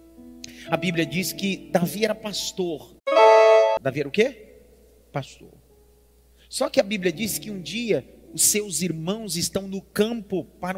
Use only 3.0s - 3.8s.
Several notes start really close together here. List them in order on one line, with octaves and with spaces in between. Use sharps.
C#5 D#5 E5 A4